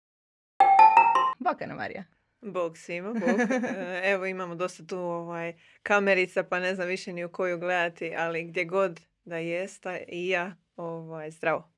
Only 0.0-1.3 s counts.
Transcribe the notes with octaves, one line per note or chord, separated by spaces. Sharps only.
G5
A5
A#5
C6